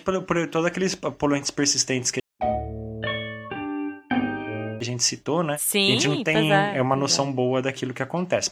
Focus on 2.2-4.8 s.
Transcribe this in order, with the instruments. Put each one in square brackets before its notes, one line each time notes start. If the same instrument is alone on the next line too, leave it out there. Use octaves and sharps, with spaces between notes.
[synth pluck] D2 D#5 F#5 [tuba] A2
[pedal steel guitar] D5 C#6
D4 G4
[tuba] G#1 [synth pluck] B3 C4 [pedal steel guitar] D#4 G4 G5
[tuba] A2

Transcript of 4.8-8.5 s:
a gente citou, né? Sim, a gente não tem é, é, uma pois noção boa daquilo que acontece.